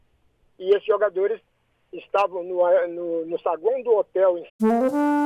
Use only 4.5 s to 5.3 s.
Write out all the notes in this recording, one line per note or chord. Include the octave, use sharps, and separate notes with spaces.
A3
A#3
C4
D4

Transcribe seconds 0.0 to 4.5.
e esses jogadores estavam no, no, no saguão do hotel em